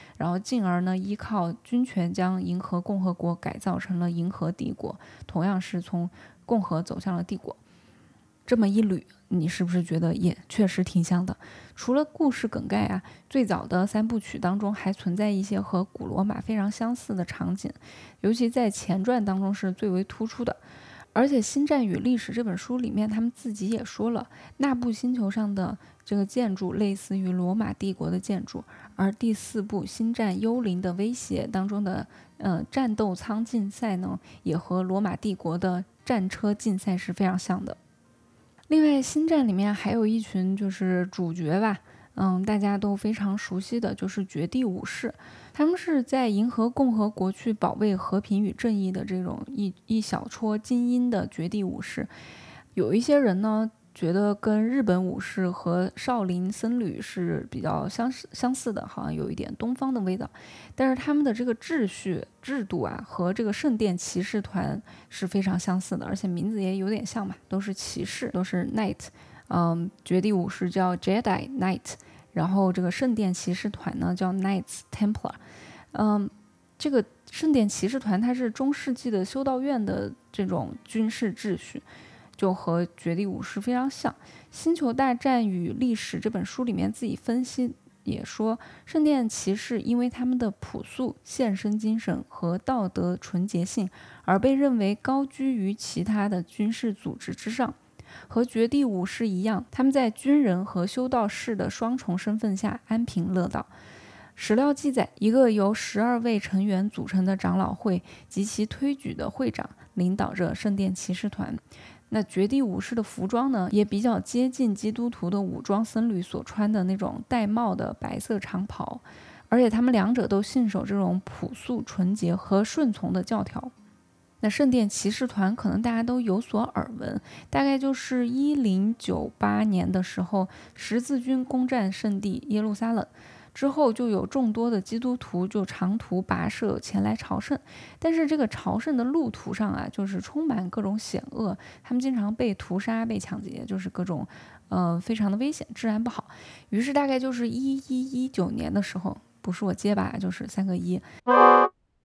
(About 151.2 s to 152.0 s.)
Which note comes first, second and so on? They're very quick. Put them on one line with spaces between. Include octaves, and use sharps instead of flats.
B3 C5 D5 G#4 F#4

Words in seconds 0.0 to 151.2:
然后进而呢依靠军权将银河共和国改造成了银河帝国，同样是从共和走向了帝国。这么一捋，你是不是觉得也确实挺像的？除了故事梗概啊，最早的三部曲当中还存在一些和古罗马非常相似的场景，尤其在前传当中是最为突出的。而且《星战与历史》这本书里面，他们自己也说了，那部星球上的这个建筑类似于罗马帝国的建筑，而第四部《星战：幽灵的威胁》当中的呃战斗舱竞赛呢，也和罗马帝国的战车竞赛是非常像的。另外，星战里面还有一群就是主角吧，嗯，大家都非常熟悉的就是绝地武士，他们是在银河共和国去保卫和平与正义的这种一一小撮精英的绝地武士，有一些人呢。觉得跟日本武士和少林僧侣是比较相似相似的，好像有一点东方的味道。但是他们的这个秩序制度啊，和这个圣殿骑士团是非常相似的，而且名字也有点像嘛，都是骑士，都是 knight。嗯，绝地武士叫 Jedi Knight，然后这个圣殿骑士团呢叫 Knights Templar。嗯，这个圣殿骑士团它是中世纪的修道院的这种军事秩序。就和绝地武士非常像，《星球大战与历史》这本书里面自己分析也说，圣殿骑士因为他们的朴素、献身精神和道德纯洁性，而被认为高居于其他的军事组织之上。和绝地武士一样，他们在军人和修道士的双重身份下安贫乐道。史料记载，一个由十二位成员组成的长老会及其推举的会长领导着圣殿骑士团。那绝地武士的服装呢，也比较接近基督徒的武装僧侣所穿的那种戴帽的白色长袍，而且他们两者都信守这种朴素、纯洁和顺从的教条。那圣殿骑士团可能大家都有所耳闻，大概就是一零九八年的时候，十字军攻占圣地耶路撒冷。之后就有众多的基督徒就长途跋涉前来朝圣，但是这个朝圣的路途上啊，就是充满各种险恶，他们经常被屠杀、被抢劫，就是各种，呃，非常的危险，治安不好。于是大概就是一一一九年的时候，不是我结巴，就是三个一，